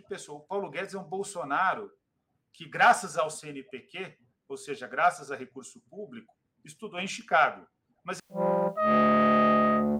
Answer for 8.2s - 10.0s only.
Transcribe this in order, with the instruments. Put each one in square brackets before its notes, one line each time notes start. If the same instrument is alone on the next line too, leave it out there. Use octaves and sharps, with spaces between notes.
[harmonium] F3 G3
[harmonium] D2 [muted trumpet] D#5